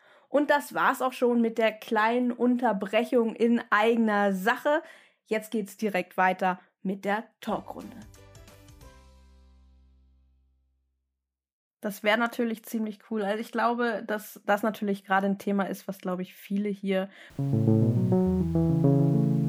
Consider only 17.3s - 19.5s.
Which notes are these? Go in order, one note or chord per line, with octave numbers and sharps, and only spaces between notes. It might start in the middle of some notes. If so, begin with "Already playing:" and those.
C#3
A2
A2
B2
F#3
F#3
E2
E3
E3
C#3
C#3
E3
A3